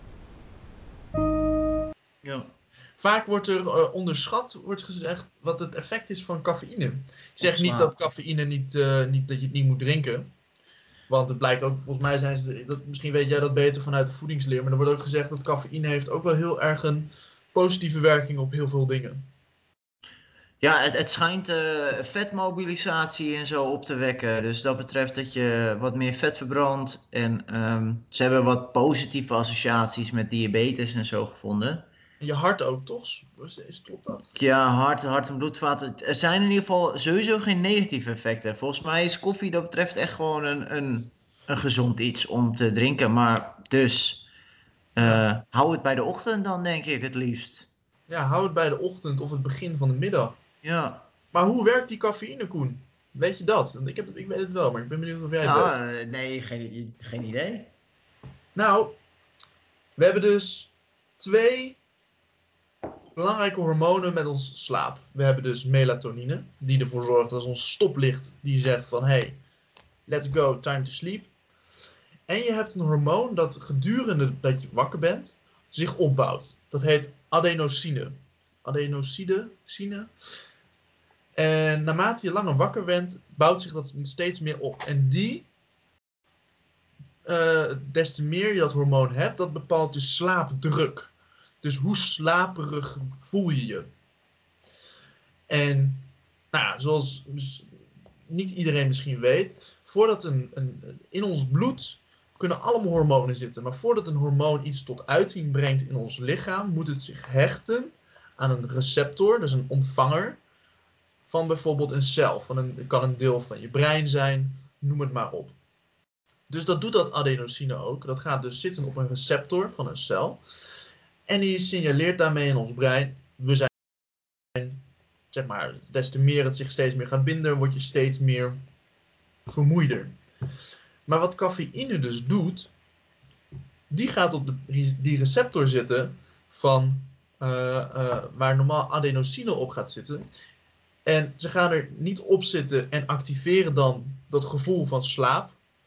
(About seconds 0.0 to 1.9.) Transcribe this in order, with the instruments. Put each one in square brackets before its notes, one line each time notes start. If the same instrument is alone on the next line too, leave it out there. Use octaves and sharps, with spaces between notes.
[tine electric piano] G#1 D#4 [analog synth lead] D#5